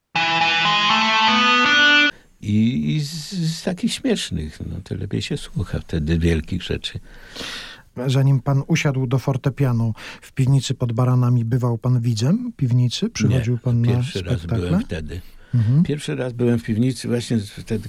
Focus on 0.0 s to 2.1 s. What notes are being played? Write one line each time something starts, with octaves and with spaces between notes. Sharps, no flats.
E3
E3
G#3
A3
B3
D4